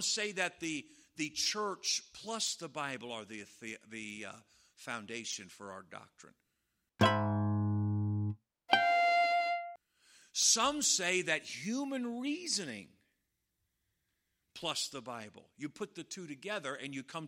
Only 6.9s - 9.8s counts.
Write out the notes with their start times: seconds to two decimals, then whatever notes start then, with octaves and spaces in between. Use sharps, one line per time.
7.01 G#2 E5 B5
8.73 F5 G5